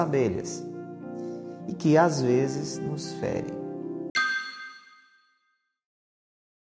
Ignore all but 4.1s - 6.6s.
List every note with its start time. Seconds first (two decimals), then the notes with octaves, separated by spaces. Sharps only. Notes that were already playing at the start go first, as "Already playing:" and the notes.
4.15 D#6 G6 C7